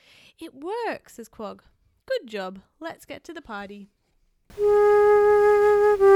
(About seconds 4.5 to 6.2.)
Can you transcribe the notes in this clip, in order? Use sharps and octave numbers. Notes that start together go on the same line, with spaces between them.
G#4
G4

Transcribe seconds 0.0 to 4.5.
It works, says Quog. Good job. Let's get to the party.